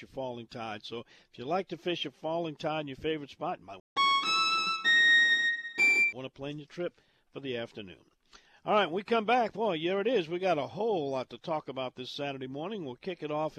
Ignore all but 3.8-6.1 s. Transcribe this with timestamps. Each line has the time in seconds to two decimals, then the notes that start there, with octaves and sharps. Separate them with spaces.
3.97 C#6
4.25 E6
4.85 A#6
5.79 D7